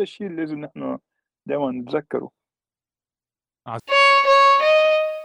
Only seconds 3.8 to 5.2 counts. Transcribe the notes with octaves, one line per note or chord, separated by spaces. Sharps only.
C#5
C#5
D#5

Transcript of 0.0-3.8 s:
الشيء اللي لازم نحن دائما نتذكره. على